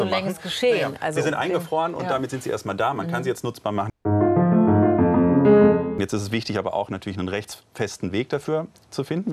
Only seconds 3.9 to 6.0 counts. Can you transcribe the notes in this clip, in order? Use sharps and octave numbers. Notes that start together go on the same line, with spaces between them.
G#2
F4
F3
A3
G#2
F4
F2
F2
C#3
G#3
F2